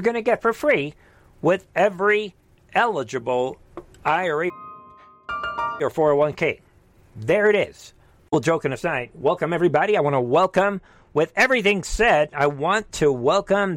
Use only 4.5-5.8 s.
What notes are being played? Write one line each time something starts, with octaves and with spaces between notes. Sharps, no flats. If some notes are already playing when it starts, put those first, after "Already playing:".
Already playing: C6 D#6
D6 F6
D6 F6
A#5 D6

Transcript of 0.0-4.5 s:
going to get for free with every eligible IRA